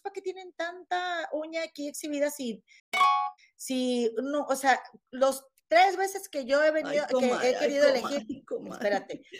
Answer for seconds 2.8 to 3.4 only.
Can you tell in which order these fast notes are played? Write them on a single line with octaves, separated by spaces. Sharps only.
F#5 D6 C#6 G#5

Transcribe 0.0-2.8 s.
¿para qué tienen tanta uña aquí exhibida si,